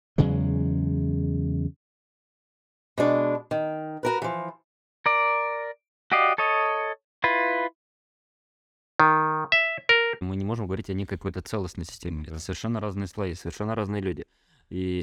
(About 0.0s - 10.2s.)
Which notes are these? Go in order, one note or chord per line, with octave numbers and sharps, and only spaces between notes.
E2 C#3 F#3 G#3
B2 G#3 D4
D#3
F#4 A#4 B4
E3 F3
A#4 D5
F#4 G4 D5 D#5 F5
A4 C#5 D#5
E4 F4 B4
D#3
E5
A#4